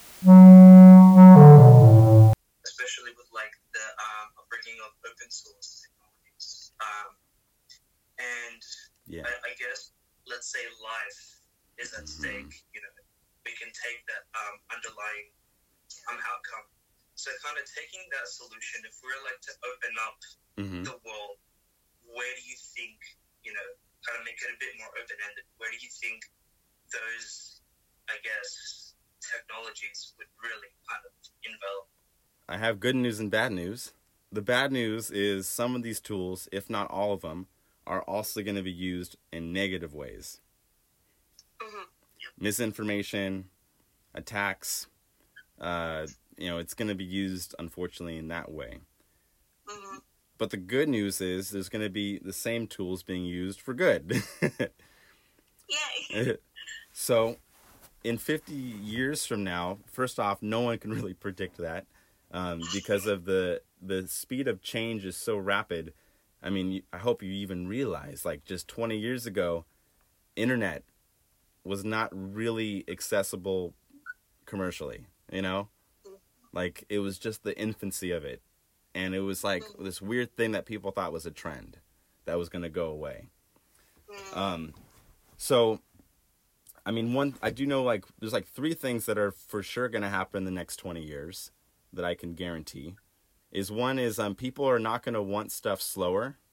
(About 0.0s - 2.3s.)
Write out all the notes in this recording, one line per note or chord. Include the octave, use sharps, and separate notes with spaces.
F#3
F#3
D3
B2
A2
A2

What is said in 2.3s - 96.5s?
especially with like the um, upbringing of open source technologies. Um, and Yeah. I, I guess let's say life is at Mhm. stake, you know, we can take that um, underlying um, outcome. So kind of taking that solution, if we're like to open up hmm the world, where do you think, you know, kind of make it a bit more open ended? Where do you think those, I guess, technologies would really kind of envelop? I have good news and bad news. The bad news is some of these tools, if not all of them, are also going to be used in negative ways. Mhm. Misinformation, attacks, uh, you know, it's going to be used, unfortunately, in that way. Mhm. But the good news is there's going to be the same tools being used for good. Yay. so, in 50 years from now, first off, no one can really predict that um, because of the the speed of change is so rapid. I mean, I hope you even realize, like just 20 years ago, internet was not really accessible commercially. You know, like it was just the infancy of it, and it was like this weird thing that people thought was a trend that was going to go away. Mm. Um, so, I mean, one I do know like there's like three things that are for sure going to happen in the next 20 years that I can guarantee. Is one is um, people are not going to want stuff slower.